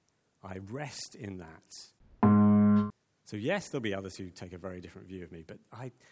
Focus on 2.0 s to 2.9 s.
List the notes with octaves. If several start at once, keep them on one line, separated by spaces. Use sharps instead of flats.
G#2